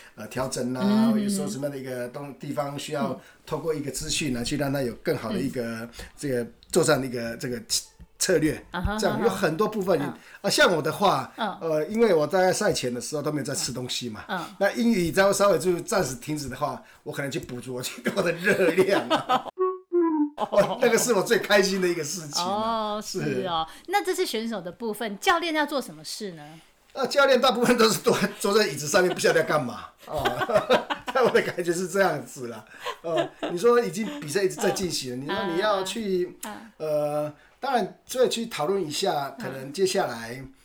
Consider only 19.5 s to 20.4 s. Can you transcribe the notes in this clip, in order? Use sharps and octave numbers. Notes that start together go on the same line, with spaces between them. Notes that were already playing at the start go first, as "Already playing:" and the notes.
F#4
F4
E4
D#4
D4